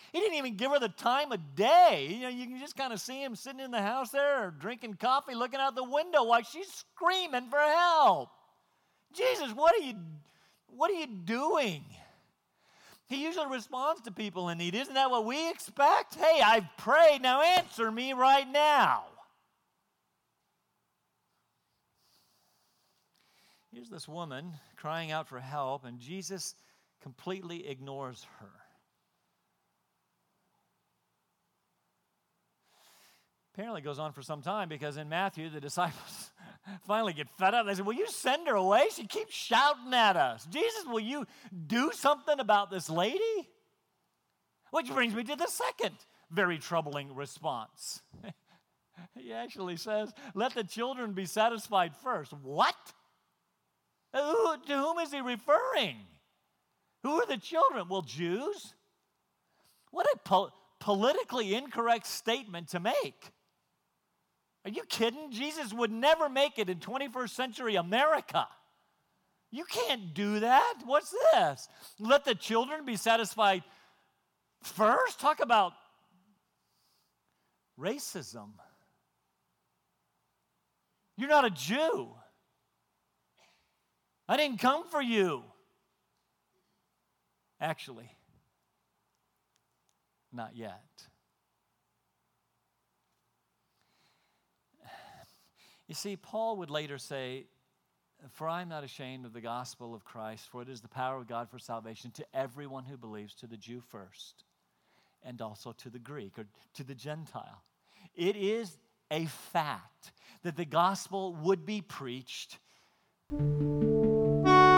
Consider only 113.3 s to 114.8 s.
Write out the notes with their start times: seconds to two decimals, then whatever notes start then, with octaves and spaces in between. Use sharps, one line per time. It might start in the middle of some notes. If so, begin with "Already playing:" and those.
Already playing: D4
113.39 D3
113.61 D4
113.81 A3
114.03 A3
114.25 D3
114.46 D4 F#4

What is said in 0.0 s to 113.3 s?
He didn't even give her the time of day. You know, you can just kind of see him sitting in the house there drinking coffee, looking out the window while she's screaming for help. Jesus, what are you, what are you doing? He usually responds to people in need. Isn't that what we expect? Hey, I've prayed, now answer me right now. Here's this woman crying out for help, and Jesus completely ignores her. Apparently, goes on for some time because in Matthew, the disciples finally get fed up. They say, Will you send her away? She keeps shouting at us. Jesus, will you do something about this lady? Which brings me to the second very troubling response. he actually says, Let the children be satisfied first. What? Who, to whom is he referring? Who are the children? Well, Jews. What a po- politically incorrect statement to make. Are you kidding? Jesus would never make it in 21st century America. You can't do that. What's this? Let the children be satisfied first? Talk about racism. You're not a Jew. I didn't come for you. Actually, not yet. You see, Paul would later say, For I am not ashamed of the gospel of Christ, for it is the power of God for salvation to everyone who believes, to the Jew first, and also to the Greek or to the Gentile. It is a fact that the gospel would be preached